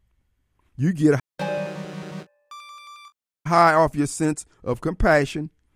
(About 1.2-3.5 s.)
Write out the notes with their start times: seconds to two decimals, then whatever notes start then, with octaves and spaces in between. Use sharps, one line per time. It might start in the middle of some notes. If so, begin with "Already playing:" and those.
1.39 D#3 F#3 G3 C5 D5 G#5
2.51 D6